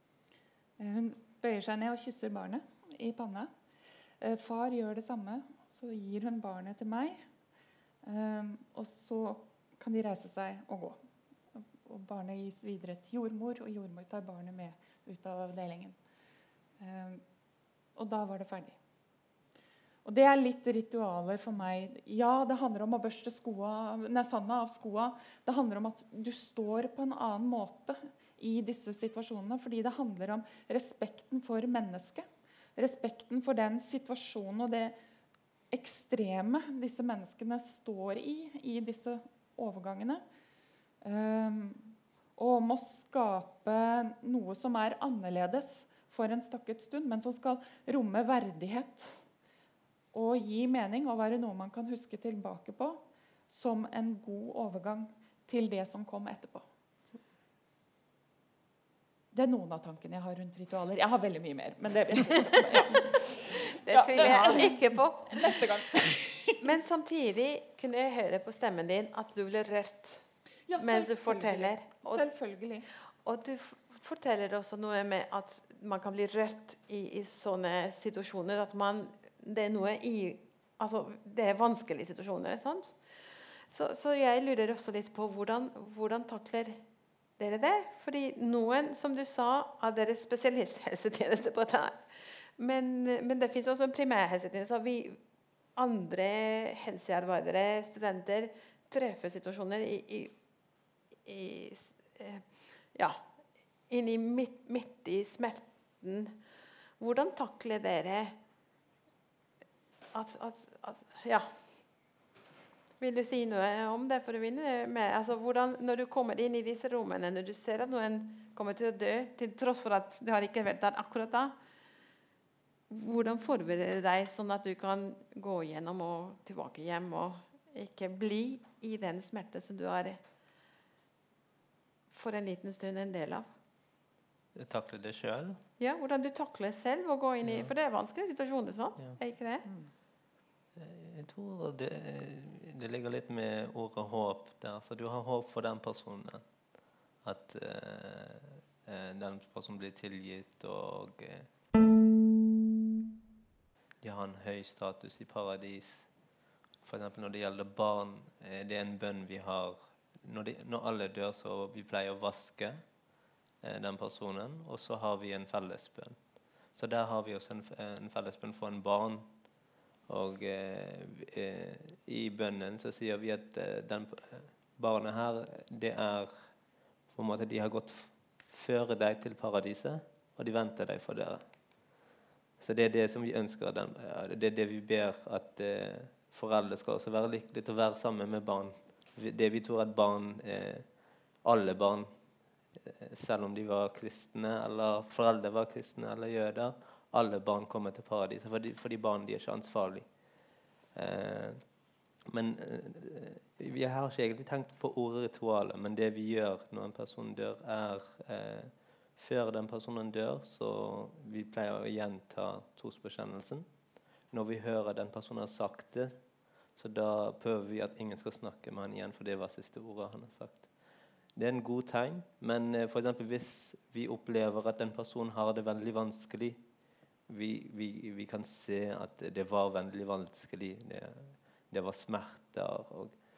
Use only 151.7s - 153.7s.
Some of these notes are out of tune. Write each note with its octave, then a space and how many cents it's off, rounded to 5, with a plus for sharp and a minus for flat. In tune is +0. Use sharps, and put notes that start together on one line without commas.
A3 +5